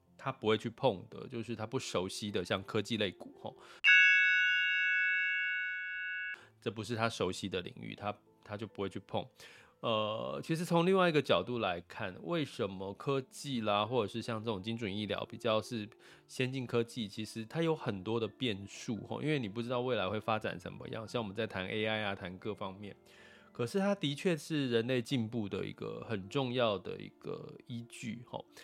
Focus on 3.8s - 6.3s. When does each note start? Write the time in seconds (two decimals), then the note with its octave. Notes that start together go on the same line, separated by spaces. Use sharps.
3.84 F#6 G#6 C#7 E7 F7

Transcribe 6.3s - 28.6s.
这不是他熟悉的领域，他他就不会去碰。呃，其实从另外一个角度来看，为什么科技啦，或者是像这种精准医疗比较是先进科技，其实它有很多的变数哈，因为你不知道未来会发展怎么样。像我们在谈 AI 啊，谈各方面。可是它的确是人类进步的一个很重要的一个依据哈。